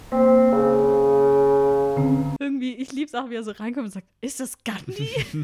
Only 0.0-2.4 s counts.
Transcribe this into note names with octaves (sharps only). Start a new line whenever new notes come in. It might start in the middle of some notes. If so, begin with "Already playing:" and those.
A#3 C4
C#3
D3 C4 C#4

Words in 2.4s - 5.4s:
irgendwie, ich liebe es auch, wie er so reinkommt und sagt, ist das Gandhi?